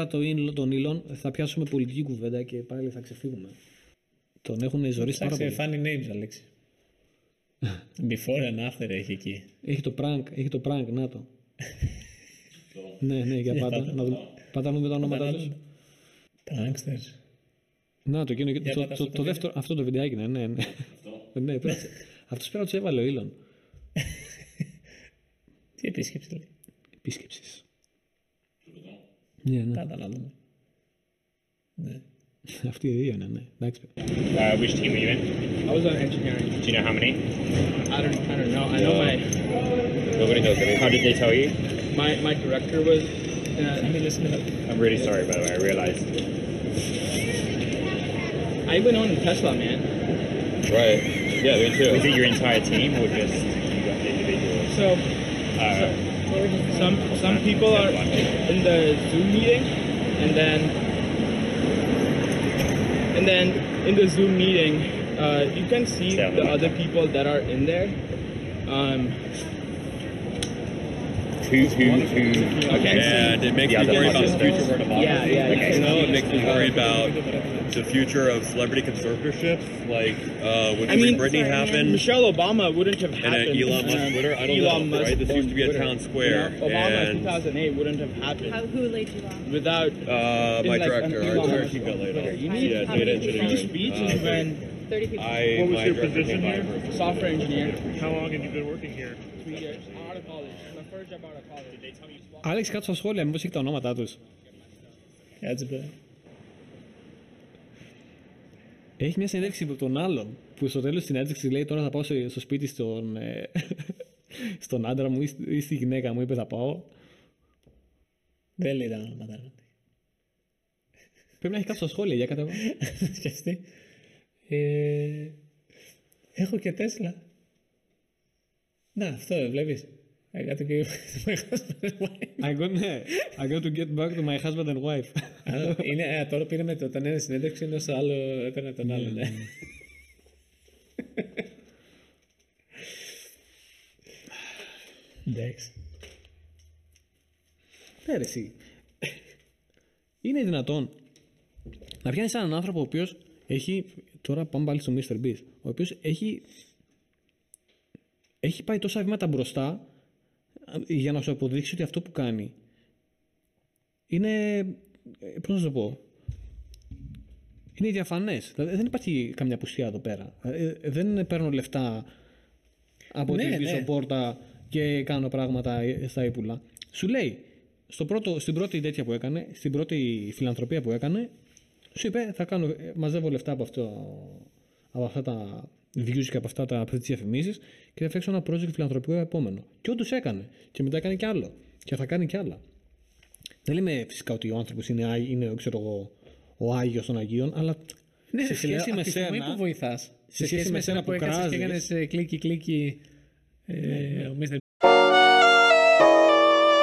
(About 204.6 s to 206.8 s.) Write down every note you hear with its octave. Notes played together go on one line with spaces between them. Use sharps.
F#3 A#3 D4 F5
F#5
F5
E5
E4 G#4 C#5 D#5
D5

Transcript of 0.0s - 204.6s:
τώρα το ήλ- τον Ήλον, θα πιάσουμε πολιτική κουβέντα και πάλι θα ξεφύγουμε. Τον έχουν ζωήσει πάρα Ψάξε πολύ. funny names, Αλέξη. Before and after έχει εκεί. Έχει το prank, έχει το prank, να το. ναι, ναι, για πάντα. πάτα. να δούμε, πάτα να δούμε τα ονόματά Πάτα, τους. Pranksters. Να το, εκείνο, Για το, πάτα το, αυτό το, το δεύτερο, αυτό το βιντεάκι, ναι, ναι. ναι. ναι πρέπει, αυτός πρέπει να τους έβαλε ο Ήλον. Τι επίσκεψη λέει. Επίσκεψης. Ναι, ναι. Πάντα να δούμε. Ναι. Αυτοί οι δύο είναι, ναι. Εντάξει. Uh, which team were you in? I was on engineering. Do you know how many? I don't, I don't know. I know my Nobody knows. How did they tell you? my, my director was. Θα Uh, μιλήσει μετά. I'm really sorry, by the way. I realized. I went on Tesla, man. Right. Yeah, me too. Was it your entire team or just you got individuals? So Uh, some some people are in the Zoom meeting, and then and then in the Zoom meeting, uh, you can see the other people that are in there. Um, who, who, who? Okay. And it makes The me other worry about the future of democracy. Yeah, yeah, okay. yeah. You know, it makes me worry about the future of celebrity conservatorships. Like uh, when I mean, Britney happened, Michelle Obama wouldn't have happened. And, uh, happened. Elon Musk um, Twitter? I don't Elon know, Musk right? This used to be at Twitter. Town Square, You know, Obama and- 2008 wouldn't have happened How, who laid you off? without uh, my in, like, director, an our Elon director, Musk got laid off. Twitter. You need Yeah, How data many people? free engineering. speech Uh, is when 30 people. I, What was your position here? software engineer. How long have you been working here? Three years out of college. My first job out of college. Did they tell me swap? Άλεξ, κάτω στα σχόλια, μήπως έχει τα ονόματά τους. Κάτσε μπρε. Έχει μια συνέντευξη από τον άλλον που στο τέλος της συνέντευξης λέει τώρα θα πάω σε- στο σπίτι στον, ε, στον άντρα μου ή στη- ή στη γυναίκα μου, είπε θα πάω. Δεν λέει τα ονόματα. Πρέπει να έχει κάτω στα σχόλια, για κατέβα. Σκεφτεί. Ε, έχω και Τέσλα. Να, αυτό βλέπεις. I got to give my husband wife. I got, ναι, I got to get back to my husband and wife. Α, είναι, ε, τώρα πήραμε το, τον ένα συνέντευξη ενώ στο άλλο έπαιρνε τον άλλο. Ναι. Εντάξει. Ναι, ρε, εσύ. Είναι δυνατόν να πιάνεις έναν άνθρωπο ο οποίος έχει. Τώρα πάμε πάλι στο Mr. Beast. Ο οποίος έχει. Έχει πάει τόσα βήματα μπροστά ε, για να σου αποδείξει ότι αυτό που κάνει είναι. Πώς να σου το πω. Είναι διαφανές. Δηλαδή δεν υπάρχει καμιά πουστιά εδώ πέρα. Ε, Δεν παίρνω λεφτά από Ναι, την πίσω ναι. πόρτα και κάνω πράγματα στα ύπουλα. Σου λέει, στο πρώτο, στην πρώτη τέτοια που έκανε, στην πρώτη φιλανθρωπία που έκανε, σου είπε θα κάνω, ε, μαζεύω λεφτά από, αυτό, από αυτά τα views και από αυτά τα αυτές τις διαφημίσεις και θα φτιάξω ένα project φιλανθρωπικό επόμενο. Και όντως έκανε. Και μετά έκανε κι άλλο. Και θα κάνει κι άλλα. Δεν λέμε φυσικά ότι ο άνθρωπος είναι, άγι- είναι ξέρω εγώ, ο Άγιος των Αγίων, αλλά Ναι, σε ρε φίλε, σχέση με από τη στιγμή σένα. που βοηθάς. Σε σχέση με σένα που έκανες και κράζεις. έκανες κλίκι κλίκι. Ε, ο Mr.